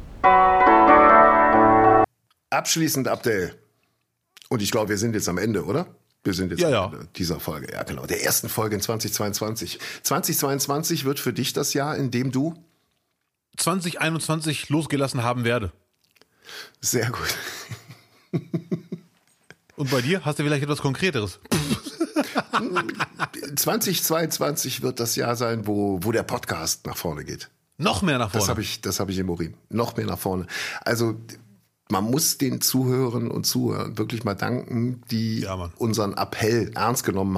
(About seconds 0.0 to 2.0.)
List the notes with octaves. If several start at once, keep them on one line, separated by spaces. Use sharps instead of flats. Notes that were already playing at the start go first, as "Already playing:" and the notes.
F#3 F#4 B4
B4
A3 E4 A4
D4 F#4
A3
A2
F#4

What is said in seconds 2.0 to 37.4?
Abschließend, Abdel. Und ich glaube, wir sind jetzt am Ende, oder? Wir sind jetzt ja, ja. dieser Folge, ja genau, der ersten Folge in 2022. 2022 wird für dich das Jahr, in dem du 2021 losgelassen haben werde. Sehr gut. Und bei dir hast du vielleicht etwas Konkreteres? 2022 wird das Jahr sein, wo, wo der Podcast nach vorne geht. Noch mehr nach vorne. Das habe ich, das habe ich im Urin. Noch mehr nach vorne. Also man muss den Zuhörern und Zuhörern wirklich mal danken, die ja, unseren Appell ernst genommen